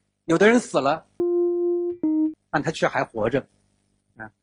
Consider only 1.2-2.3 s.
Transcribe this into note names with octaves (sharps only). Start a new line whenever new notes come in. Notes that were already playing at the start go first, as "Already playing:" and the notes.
Already playing: F4
D#4